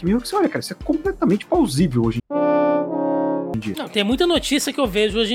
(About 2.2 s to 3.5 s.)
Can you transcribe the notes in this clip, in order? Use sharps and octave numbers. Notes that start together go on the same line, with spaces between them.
C#3 F3 C4 D4
C#4 D#4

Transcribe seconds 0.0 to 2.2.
Mirror que você olha, cara, isso é completamente plausível hoje